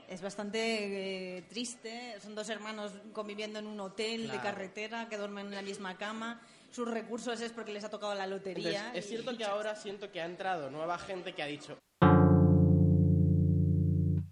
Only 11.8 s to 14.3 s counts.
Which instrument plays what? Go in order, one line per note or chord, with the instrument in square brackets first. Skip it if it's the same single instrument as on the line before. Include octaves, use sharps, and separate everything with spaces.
[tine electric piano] F#2 D3 F3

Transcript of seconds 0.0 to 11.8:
Es bastante eh, triste. Son dos hermanos conviviendo en un hotel de carretera que duermen en la misma cama. Sus recursos es porque les ha tocado la lotería. Entonces, es y- cierto que ahora siento que ha entrado nueva gente que ha dicho,